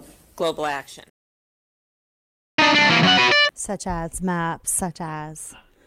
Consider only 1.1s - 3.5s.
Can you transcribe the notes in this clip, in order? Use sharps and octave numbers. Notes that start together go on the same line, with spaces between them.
D4 D#4
C2 D4
E3 A#3
F#2 F#5
F#4 B4
D5